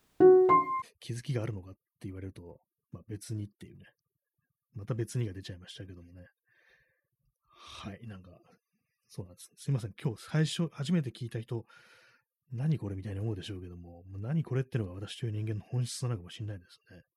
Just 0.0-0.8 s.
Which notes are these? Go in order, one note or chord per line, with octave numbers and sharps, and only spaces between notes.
F#4
C6